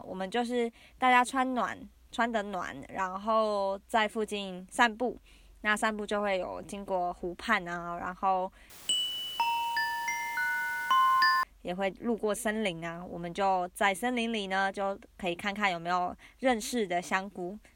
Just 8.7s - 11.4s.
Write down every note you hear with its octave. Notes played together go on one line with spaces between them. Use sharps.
F#7
A#5
A6
C7
F#6
C6
A6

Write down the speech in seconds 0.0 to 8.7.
我们就是大家穿暖，穿得暖，然后在附近散步。那散步就会有经过湖畔啊，然后